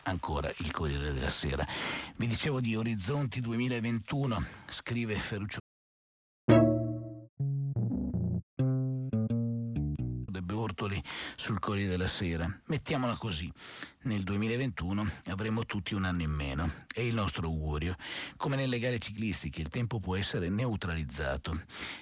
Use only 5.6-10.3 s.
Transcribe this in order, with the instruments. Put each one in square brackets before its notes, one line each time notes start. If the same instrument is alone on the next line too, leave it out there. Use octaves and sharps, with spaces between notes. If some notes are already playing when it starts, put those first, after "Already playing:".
[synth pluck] D2 A#2 D#4 E4 C#5 E5
[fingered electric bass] C#3
A#2 F#3 G#3
C#2 G3 B3 C#4
F2 A#2 F3 F#3
[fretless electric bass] C3
A2
A#2
D2
B1